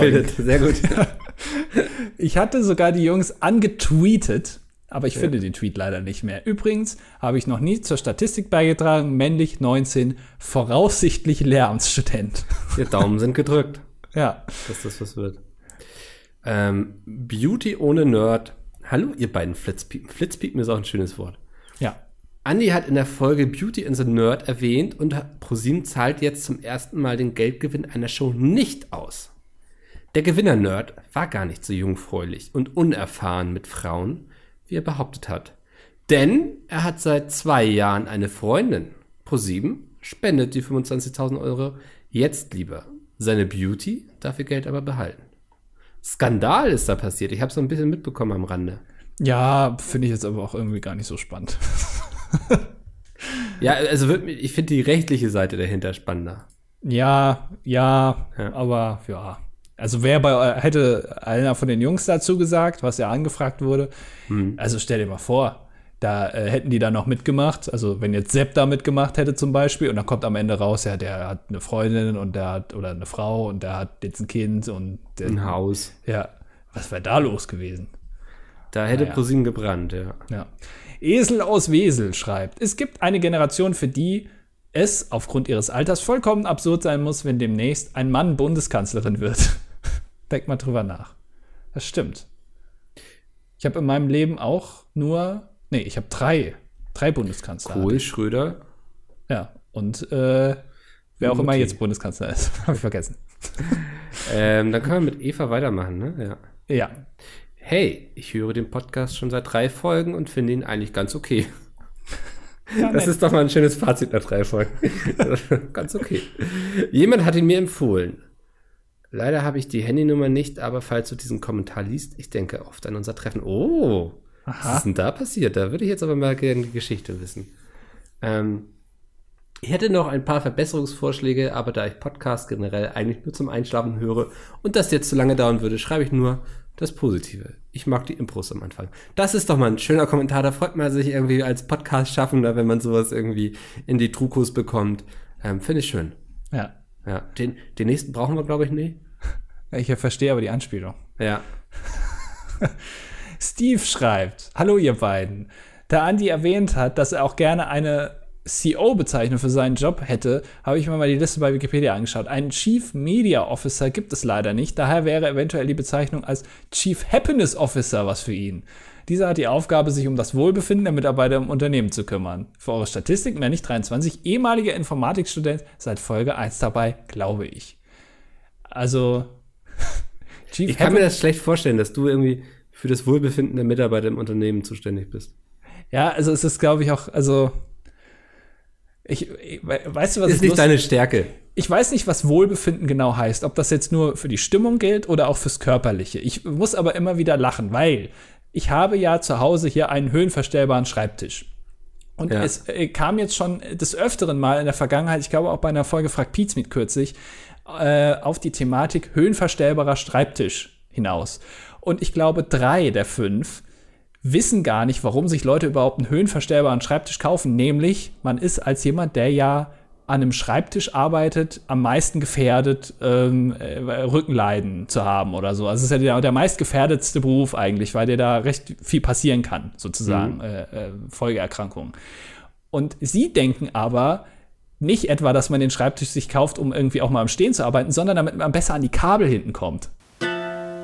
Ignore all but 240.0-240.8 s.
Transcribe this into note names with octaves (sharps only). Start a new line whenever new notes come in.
F3 E5 F#5 A5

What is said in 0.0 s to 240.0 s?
eingebildet. Sehr gut. Ich hatte sogar die Jungs angetweetet, aber ich finde den Tweet leider nicht mehr. Übrigens habe ich noch nie zur Statistik beigetragen, männlich 19, voraussichtlich Lehramtsstudent. Die Daumen sind gedrückt, Ja. dass das was wird. Ähm, Beauty ohne Nerd. Hallo, ihr beiden Flitzpiepen. Flitzpiepen ist auch ein schönes Wort. Ja. Andi hat in der Folge Beauty and the Nerd erwähnt und ProSieben zahlt jetzt zum ersten Mal den Geldgewinn einer Show nicht aus. Der Gewinner-Nerd war gar nicht so jungfräulich und unerfahren mit Frauen, wie er behauptet hat. Denn er hat seit zwei Jahren eine Freundin. ProSieben spendet die 25.000 Euro jetzt lieber. Seine Beauty darf ihr Geld aber behalten. Skandal ist da passiert. Ich habe so ein bisschen mitbekommen am Rande. Ja, finde ich jetzt aber auch irgendwie gar nicht so spannend. Ja, also ich finde die rechtliche Seite dahinter spannender. Ja, ja, Ja. aber ja. Also wer bei hätte einer von den Jungs dazu gesagt, was ja angefragt wurde. Also stell dir mal vor, da äh, hätten die da noch mitgemacht. Also wenn jetzt Sepp da mitgemacht hätte zum Beispiel und dann kommt am Ende raus, ja, der hat eine Freundin und der hat oder eine Frau und der hat jetzt ein Kind und der, Ein Haus. ja, was wäre da los gewesen? Da hätte Naja. ProSieben gebrannt, ja. Ja. Esel aus Wesel schreibt, es gibt eine Generation, für die es aufgrund ihres Alters vollkommen absurd sein muss, wenn demnächst ein Mann Bundeskanzlerin wird. Denk mal drüber nach. Das stimmt. Ich habe in meinem Leben auch nur, nee, ich habe drei, drei Bundeskanzler. Kohl, Schröder. Ja, und äh, wer auch immer jetzt Bundeskanzler ist, habe ich vergessen. Ähm, dann können wir mit Eva weitermachen, ne? Ja. Ja, Hey, ich höre den Podcast schon seit drei Folgen und finde ihn eigentlich ganz okay. ja Das nett. ist doch mal ein schönes Fazit nach drei Folgen. ganz okay. Jemand hat ihn mir empfohlen. Leider habe ich die Handynummer nicht, aber falls du diesen Kommentar liest, ich denke oft an unser Treffen. Oh, was ist denn da passiert? Da würde ich jetzt aber mal gerne die Geschichte wissen. Ähm, ich hätte noch ein paar Verbesserungsvorschläge, aber da ich Podcast generell eigentlich nur zum Einschlafen höre und das jetzt zu lange dauern würde, schreibe ich nur das Positive. Ich mag die Impros am Anfang. Das ist doch mal ein schöner Kommentar. Da freut man sich irgendwie als Podcast-Schaffender, wenn man sowas irgendwie in die Trukos bekommt. Ähm, Finde ich schön. ja. Ja, den, den nächsten brauchen wir, glaube ich, nicht. Ich verstehe aber die Anspielung. Ja. Steve schreibt, hallo ihr beiden. Da Andy erwähnt hat, dass er auch gerne eine CO-Bezeichnung für seinen Job hätte, habe ich mir mal die Liste bei Wikipedia angeschaut. Einen Chief Media Officer gibt es leider nicht, daher wäre eventuell die Bezeichnung als Chief Happiness Officer was für ihn. Dieser hat die Aufgabe, sich um das Wohlbefinden der Mitarbeiter im Unternehmen zu kümmern. Für eure Statistik mehr nicht 23, ehemaliger Informatikstudent, seit Folge 1 dabei, glaube ich. Also, Chief Ich kann mir das schlecht vorstellen, dass du irgendwie für das Wohlbefinden der Mitarbeiter im Unternehmen zuständig bist. Ja, also es ist, glaube ich, auch, also ich, ich weißt du, was Ist ich nicht deine Stärke. Ich weiß nicht, was Wohlbefinden genau heißt, ob das jetzt nur für die Stimmung gilt oder auch fürs Körperliche. Ich muss aber immer wieder lachen, weil ich habe ja zu Hause hier einen höhenverstellbaren Schreibtisch. Und Ja. es äh, kam jetzt schon des Öfteren mal in der Vergangenheit, ich glaube auch bei einer Folge Frag Pizmeet kürzlich, äh, auf die Thematik höhenverstellbarer Schreibtisch hinaus. Und ich glaube, drei der fünf wissen gar nicht, warum sich Leute überhaupt einen höhenverstellbaren Schreibtisch kaufen. Nämlich, man ist als jemand, der ja an einem Schreibtisch arbeitet, am meisten gefährdet, ähm, äh, Rückenleiden zu haben oder so. Also es ist ja der, der meistgefährdetste Beruf eigentlich, weil dir da recht viel passieren kann, sozusagen, mhm. äh, äh, Folgeerkrankungen. Und sie denken aber, nicht etwa, dass man den Schreibtisch sich kauft, um irgendwie auch mal am Stehen zu arbeiten, sondern damit man besser an die Kabel hinten kommt.